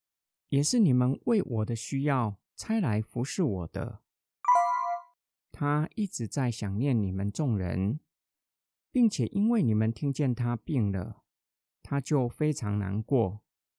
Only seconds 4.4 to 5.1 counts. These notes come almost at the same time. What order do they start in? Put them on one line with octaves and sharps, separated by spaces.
D6 B5 C6 F5